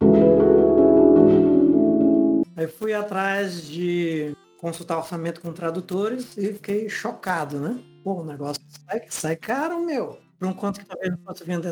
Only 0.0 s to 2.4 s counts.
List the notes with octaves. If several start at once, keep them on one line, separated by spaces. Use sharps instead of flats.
C#2 C#3 E3 F#4 A4
G#4 B4
F#4 A4
E4 G#4
C#4 E4
D4 F#4
G#2 E3 D4 F#4
D4
C#4 E4
A3 C#4
C#4 E4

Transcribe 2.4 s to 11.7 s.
Aí fui atrás de consultar orçamento com tradutores e fiquei chocado, né? Pô, o negócio sai, sai caro, meu por um quanto que talvez não possa vender